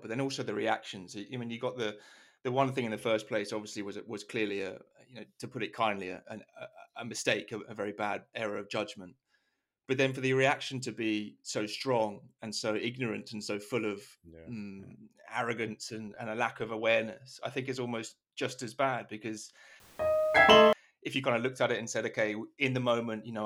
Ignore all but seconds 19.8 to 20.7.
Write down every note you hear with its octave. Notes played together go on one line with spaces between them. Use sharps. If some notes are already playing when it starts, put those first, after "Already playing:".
D#5
E5 G5 G#6 B6 C7
A3 D#5 C6 E7 F#7 G7